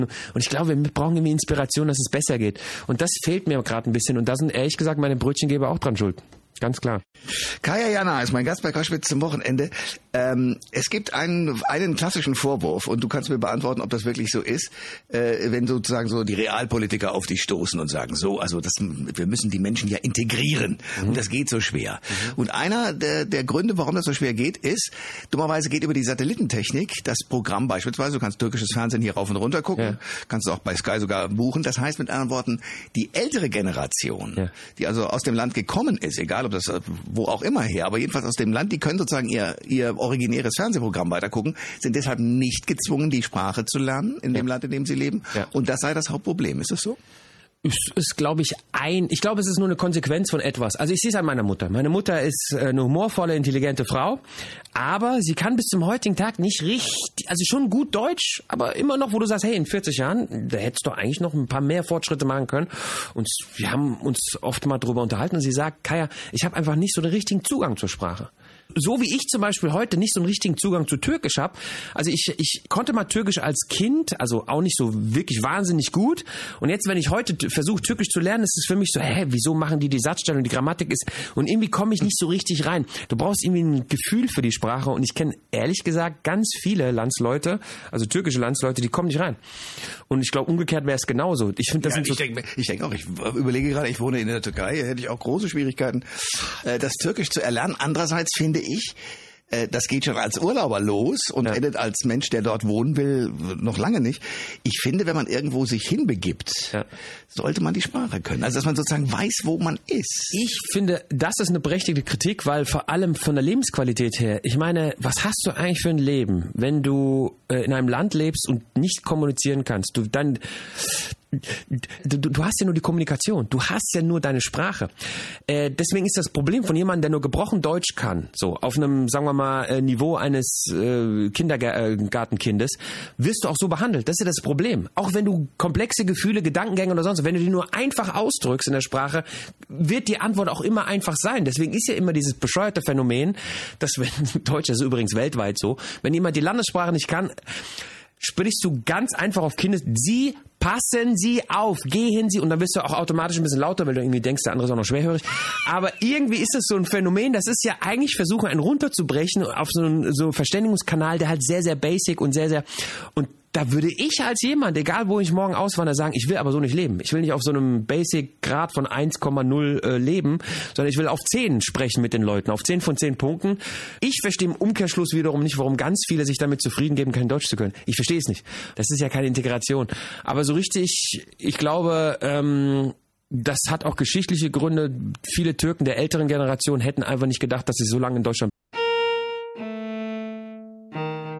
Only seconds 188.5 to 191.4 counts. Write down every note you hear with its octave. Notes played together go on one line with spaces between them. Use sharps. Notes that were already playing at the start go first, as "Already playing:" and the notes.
A#4
A3
D#3